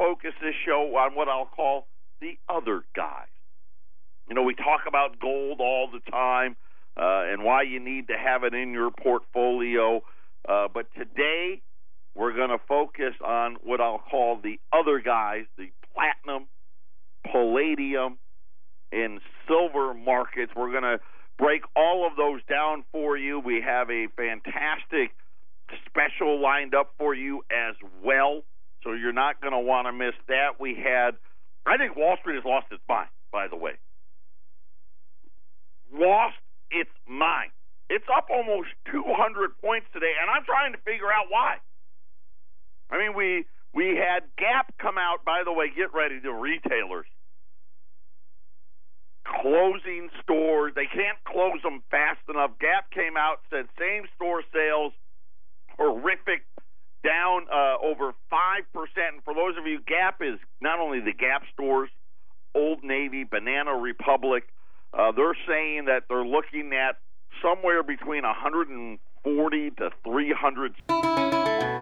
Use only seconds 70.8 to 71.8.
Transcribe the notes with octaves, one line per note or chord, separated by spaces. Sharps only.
E4
E4
C#4
E4
A3
B2